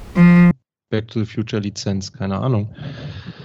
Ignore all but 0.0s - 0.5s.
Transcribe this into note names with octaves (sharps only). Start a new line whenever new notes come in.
F3